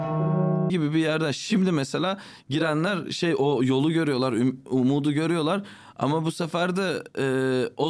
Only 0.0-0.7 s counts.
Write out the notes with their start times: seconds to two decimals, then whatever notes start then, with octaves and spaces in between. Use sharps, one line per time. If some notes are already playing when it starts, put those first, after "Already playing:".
Already playing: D#3 E5
0.19 F#3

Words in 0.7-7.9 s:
gibi bir yerden şimdi mesela girenler şey o yolu görüyorlar, üm- umudu görüyorlar ama bu sefer de e, o